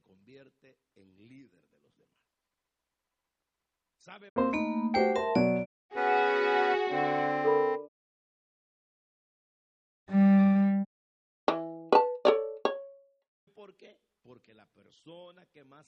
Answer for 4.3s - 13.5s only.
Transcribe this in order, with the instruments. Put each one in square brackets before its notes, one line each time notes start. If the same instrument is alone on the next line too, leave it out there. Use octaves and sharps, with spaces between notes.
[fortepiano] A#3 C4 C5
[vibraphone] A3 A#3 B5 [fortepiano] D#4
[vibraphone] A3 C5 [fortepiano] F#4 G4 G5
[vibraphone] A#4 E5 A5 [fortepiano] C5
[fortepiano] B2 F#3 [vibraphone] D5
[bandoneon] B3 C#4 B4 [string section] F#4 [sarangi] G#4
[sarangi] D3 [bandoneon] C4
[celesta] A4 A#4 B5
[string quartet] G3
[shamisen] E3
B4 A5
A4 C#5 D5
C#5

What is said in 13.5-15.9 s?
por qué? Porque la persona que más